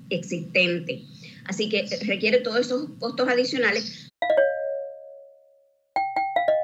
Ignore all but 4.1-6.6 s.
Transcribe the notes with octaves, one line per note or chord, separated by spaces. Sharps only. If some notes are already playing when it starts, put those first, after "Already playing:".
F5
D#5
C#5
G5
G5
F5
D#5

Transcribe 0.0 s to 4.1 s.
Existente. Así que requiere todos esos costos adicionales.